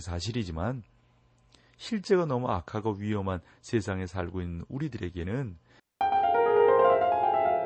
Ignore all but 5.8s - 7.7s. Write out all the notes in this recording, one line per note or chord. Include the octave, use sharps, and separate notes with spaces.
G5
G5
F5
A#4
G#4
A#4
C5
C5
F5
E5
F5
G#5
G5
E5
F5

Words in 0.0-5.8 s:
사실이지만 실제가 너무 악하고 위험한 세상에 살고 있는 우리들에게는